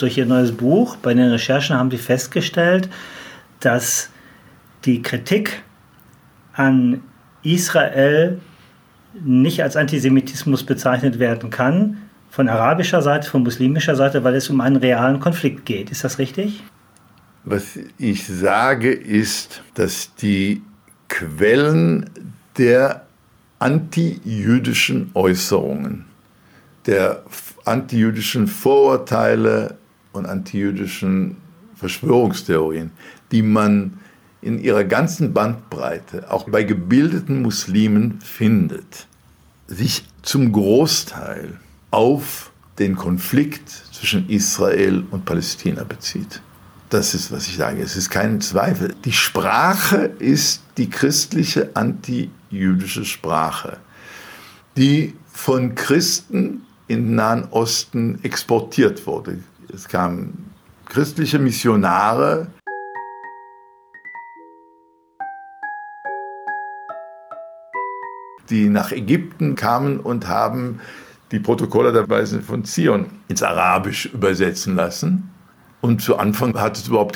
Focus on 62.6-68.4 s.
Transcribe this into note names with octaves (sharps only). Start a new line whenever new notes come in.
G4 B4 G#5 G#6
A#5 A#6
A#5 A#6
A#6
B6
A#5 A#6
E4 G#4 B4
G5 G6
G#5 G#6
G4 A#4 C#5 G#5 G#6
G#5 G#6
E5 E6
E5 E6
G4 B4 B5 B6
A#5 A#6